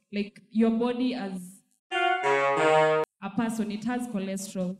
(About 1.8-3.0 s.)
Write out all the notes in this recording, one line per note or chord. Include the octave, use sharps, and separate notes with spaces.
F4 F#4 F5 F#5
C#3
D#3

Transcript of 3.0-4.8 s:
a person, it has cholesterol.